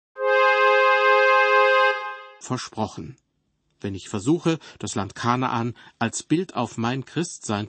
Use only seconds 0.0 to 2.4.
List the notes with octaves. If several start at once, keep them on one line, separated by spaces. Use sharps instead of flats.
G#4 C5